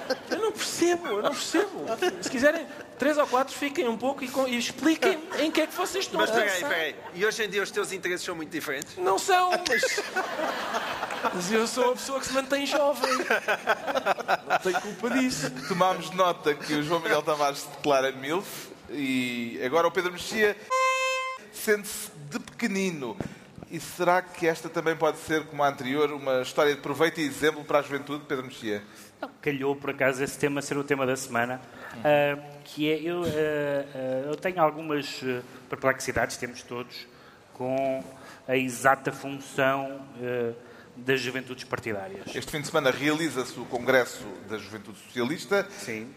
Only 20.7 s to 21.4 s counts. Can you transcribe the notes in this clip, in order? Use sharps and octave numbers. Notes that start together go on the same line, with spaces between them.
C5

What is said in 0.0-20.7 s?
Eu não percebo, eu não percebo. Se quiserem, três ou quatro, fiquem um pouco e, com- e expliquem em que é que vocês estão Mas a espera aí, pensar. espera aí. E hoje em dia os teus interesses são muito diferentes? Não são, mas... mas eu sou a pessoa que se mantém jovem. Não tenho culpa disso. Tomámos nota que o João Miguel Tavares se declara MILF e agora o Pedro Mexia